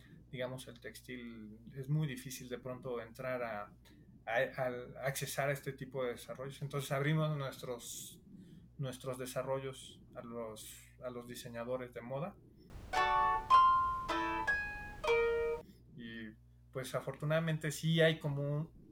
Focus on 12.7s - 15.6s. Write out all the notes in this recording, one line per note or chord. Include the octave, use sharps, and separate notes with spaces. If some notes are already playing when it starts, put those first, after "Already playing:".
F#4 A4 D5 F#5
C6 D#6 F6
A3 E4 A4 D#5
G#5
A#4 D#5